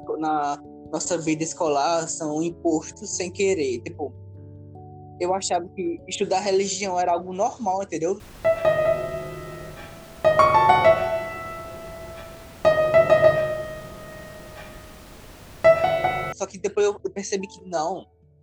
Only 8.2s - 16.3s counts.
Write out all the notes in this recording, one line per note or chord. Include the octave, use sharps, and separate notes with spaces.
E5
D#5
E5
D#5
C#6
A5
F#5
E5
D#5
E5
D#5
D#5
E5
F#5
F#5